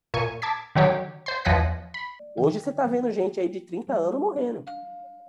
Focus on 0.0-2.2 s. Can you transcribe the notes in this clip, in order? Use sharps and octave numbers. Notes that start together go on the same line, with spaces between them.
A#2 G#5 C#6
A5 D6 G#6 B6
D3 D#3 F#3 F#4 G4 C#5
C5 C6
E2 F3 C#5 D#5 F#6 B6
B5